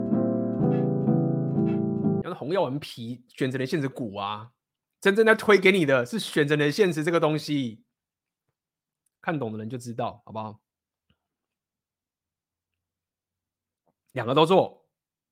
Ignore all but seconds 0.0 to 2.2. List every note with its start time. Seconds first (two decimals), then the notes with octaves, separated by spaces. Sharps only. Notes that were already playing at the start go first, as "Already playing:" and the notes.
Already playing: A#2 G3 C4 E4
0.11 A#2 G3 C4 E4
0.59 C#3 E3 G3 B3
1.07 C#3 E3 G3 B3
1.54 A2 E3 G3
2.02 A2 E3 G3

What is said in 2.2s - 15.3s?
然后红药丸皮选择的现实股啊，真正在推给你的是选择的现实这个东西，看懂的人就知道，好不好？两个都做，